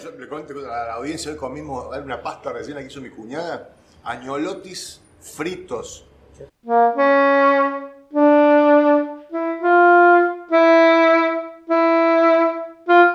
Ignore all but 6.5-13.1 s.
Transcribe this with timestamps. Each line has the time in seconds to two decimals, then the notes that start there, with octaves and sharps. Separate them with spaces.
6.66 A#3
6.95 C#4
8.14 D4
9.32 E4
9.62 F4
10.51 E4
11.70 E4
12.88 F4